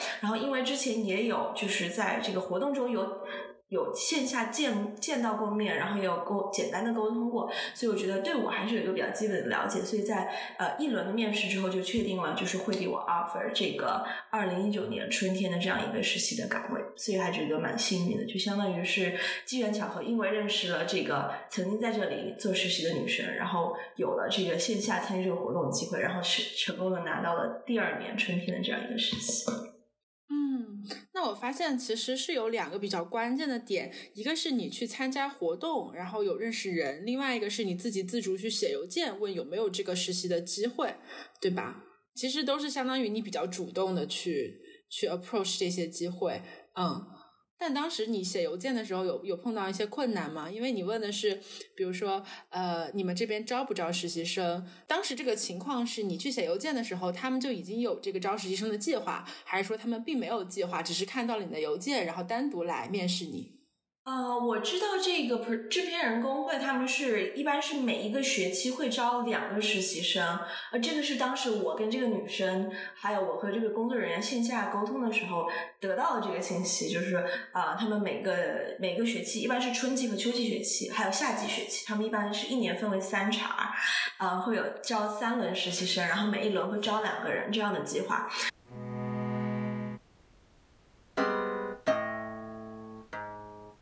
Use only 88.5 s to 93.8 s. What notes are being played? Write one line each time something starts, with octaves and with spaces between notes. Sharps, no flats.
B2 G#3
G3 G#3 B3 C4
A2 C4 D#5
G#2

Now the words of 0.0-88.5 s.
然后因为之前也有就是在这个活动中有。有线下见见到过面，然后也有沟简单的沟通过，所以我觉得对我还是有一个比较基本的了解。所以在呃一轮的面试之后，就确定了就是会给我 offer 这个二零一九年春天的这样一个实习的岗位，所以还觉得蛮幸运的，就相当于是 机缘巧合，因为认识了这个曾经在这里做实习的女生，然后有了这个线下参与这个活动的机会，然后是成功的拿到了第二年春天的这样一个实习。那我发现其实是有两个比较关键的点，一个是你去参加活动，然后有认识人；另外一个是你自己自主去写邮件问有没有这个实习的机会，对吧？其实都是相当于你比较主动的去 去 approach 这些机会，嗯。但当时你写邮件的时候，有有碰到一些困难吗？因为你问的是，比如说，呃，你们这边招不招实习生？当时这个情况是你去写邮件的时候，他们就已经有这个招实习生的计划，还是说他们并没有计划，只是看到了你的邮件，然后单独来面试你？呃，我知道这个制片人工会，他们是一般是每一个学期会招两个实习生，呃，这个是当时我跟这个女生，还有我和这个工作人员线下沟通的时候得到的这个信息，就是啊，他们每个每个学期一般是春季和秋季学期，还有夏季学期，他们一般是一年分为三茬，啊，会有招三轮实习生，然后每一轮会招两个人这样的计划，